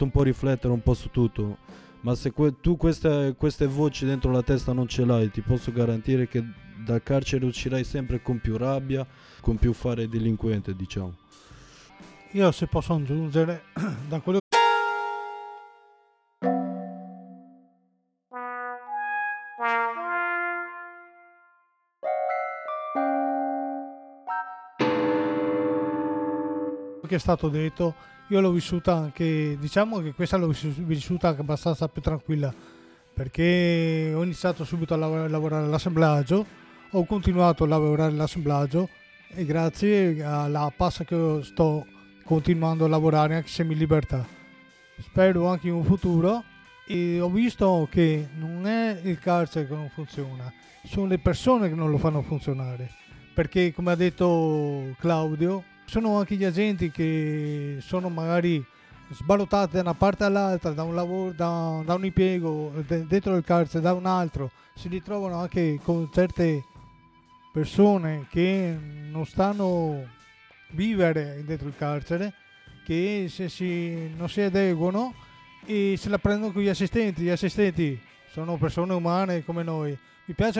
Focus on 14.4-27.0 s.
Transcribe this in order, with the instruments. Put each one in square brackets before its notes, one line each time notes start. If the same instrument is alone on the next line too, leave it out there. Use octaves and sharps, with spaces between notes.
[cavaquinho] G#4 A#4 F5 A#5
[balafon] F#3 C4 B4 D5 F5 F#5
[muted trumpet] B3
G#5
A#3
F4
[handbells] C#5 D#5 F5 F#5
E6 F#6 B6 C7
D#5 D6
C#4 C#5 D#5 F5 G5 F#6
F#5 A#5 E6 G6
[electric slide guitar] D4 D#4 G#4 B4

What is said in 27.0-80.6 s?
che è stato detto, io l'ho vissuta anche, diciamo che questa l'ho vissuta anche abbastanza più tranquilla perché ho iniziato subito a lavorare all'assemblaggio, ho continuato a lavorare all'assemblaggio e grazie alla passa che sto continuando a lavorare anche semi libertà. Spero anche in un futuro e ho visto che non è il carcere che non funziona, sono le persone che non lo fanno funzionare. Perché come ha detto Claudio, sono anche gli agenti che sono magari sballottate da una parte all'altra, da un lavoro, da, da un impiego dentro il carcere, da un altro, si ritrovano anche con certe persone che non stanno vivere dentro il carcere, che se si, non si adeguano e se la prendono con gli assistenti. Gli assistenti sono persone umane come noi. Mi piace